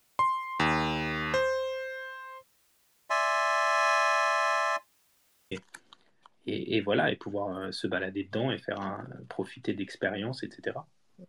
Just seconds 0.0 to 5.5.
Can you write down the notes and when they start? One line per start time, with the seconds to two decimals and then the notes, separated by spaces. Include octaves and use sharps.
0.19 C6
0.60 D#2
1.34 C5
3.10 D5 E5 G#5 C6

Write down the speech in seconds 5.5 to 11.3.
et, et, et voilà, et pouvoir euh, se balader dedans et faire un, profiter d'expériences, etc.